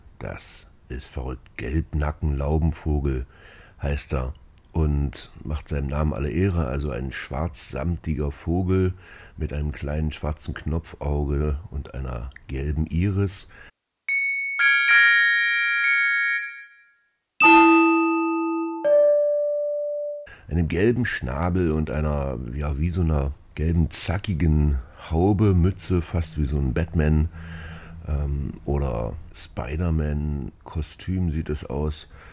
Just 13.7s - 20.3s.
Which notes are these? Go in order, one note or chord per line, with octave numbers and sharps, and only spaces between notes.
C#7
F6 G#6 C#7 D7
F6 G#6 A#6 D7
C#7
E4 A5 D#6 E7
D5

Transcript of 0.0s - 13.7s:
das ist verrückt. Gelbnacken-Laubenvogel heißt er und macht seinem Namen alle Ehre, also ein schwarzsamtiger Vogel mit einem kleinen schwarzen Knopfauge und einer gelben Iris,